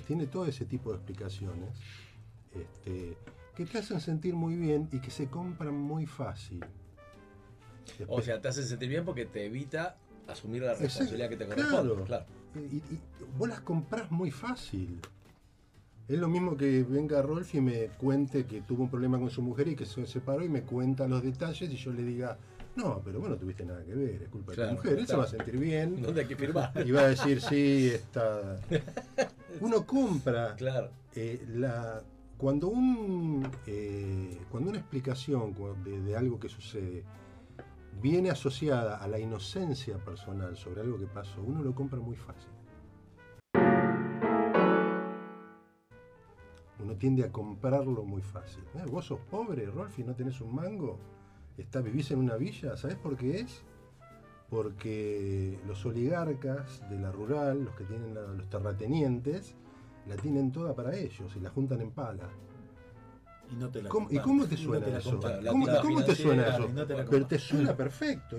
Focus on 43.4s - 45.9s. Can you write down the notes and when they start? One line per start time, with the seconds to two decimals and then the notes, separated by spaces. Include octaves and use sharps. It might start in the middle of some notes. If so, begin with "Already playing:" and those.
43.55 A2 C#3 F3 F#3 A#3
44.22 A3 A#3 E4 G#4
44.54 E3 F#3 A3 C#4 B4 C#5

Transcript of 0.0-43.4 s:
Tiene todo ese tipo de explicaciones este, que te hacen sentir muy bien y que se compran muy fácil. O sea, te hace sentir bien porque te evita asumir la responsabilidad que te corresponde. claro. Claro. Y, y vos las comprás muy fácil. Es lo mismo que venga Rolf y me cuente que tuvo un problema con su mujer y que se separó y me cuenta los detalles y yo le diga, no, pero vos no tuviste nada que ver, es culpa Claro, de tu mujer. Él se va a sentir bien ¿Dónde hay que firmar? y va a decir, sí, está... Uno compra Claro. eh, la, cuando, un, eh, cuando una explicación de algo que sucede viene asociada a la inocencia personal sobre algo que pasó, uno lo compra muy fácil.